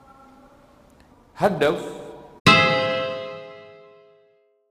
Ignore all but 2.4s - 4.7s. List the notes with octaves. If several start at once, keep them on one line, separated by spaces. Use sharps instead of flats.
G#4 C5 E5